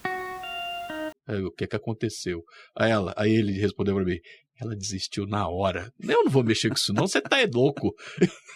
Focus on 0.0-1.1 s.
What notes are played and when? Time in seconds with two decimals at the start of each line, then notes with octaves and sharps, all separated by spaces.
0.05 F#4
0.43 F5
0.90 D#4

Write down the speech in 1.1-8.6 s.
Aí, o que que aconteceu? Aí, ela, aí ele respondeu para mim: Ela desistiu na hora. Eu não vou mexer com isso, não. Você tá é louco.